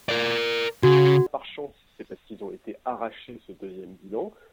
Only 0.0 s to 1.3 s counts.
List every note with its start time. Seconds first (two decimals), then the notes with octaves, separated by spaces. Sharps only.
0.09 A#4 D5
0.83 C#3 F#4